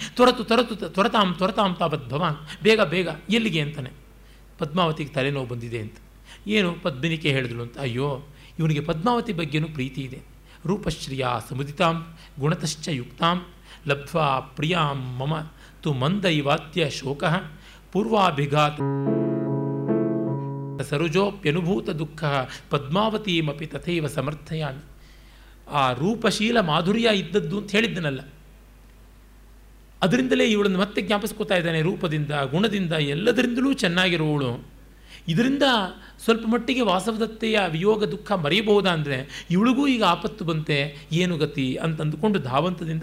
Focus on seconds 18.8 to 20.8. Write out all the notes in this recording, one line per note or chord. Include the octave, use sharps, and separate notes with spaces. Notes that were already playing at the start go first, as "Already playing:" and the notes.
Already playing: C#3
F3 A3 E4
C#3
F3 A3 E4
C#3